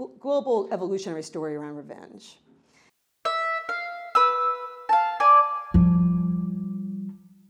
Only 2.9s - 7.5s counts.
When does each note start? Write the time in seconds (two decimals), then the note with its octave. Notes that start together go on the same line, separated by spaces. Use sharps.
3.25 E5
3.69 F5
4.15 B4 E6
4.89 F5 A5
5.20 D5 G#5
5.74 F3 G3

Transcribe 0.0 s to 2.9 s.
global evolutionary story around revenge.